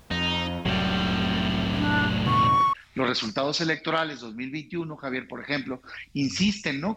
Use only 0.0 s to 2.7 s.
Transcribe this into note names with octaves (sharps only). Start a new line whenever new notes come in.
F2 D#4
F1 C2 A2 F#3 G3
D4
F2 B2 D3 C#6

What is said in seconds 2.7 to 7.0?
los resultados electorales 2021, Javier, por ejemplo, insisten, ¿no?